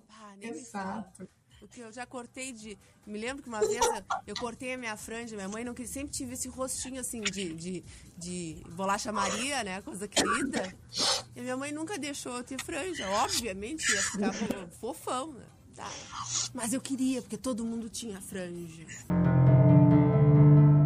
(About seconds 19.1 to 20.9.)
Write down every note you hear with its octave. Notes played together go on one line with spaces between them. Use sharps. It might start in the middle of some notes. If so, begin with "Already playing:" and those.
Already playing: F1
C3
G1
D3
D2
A3
C2
A3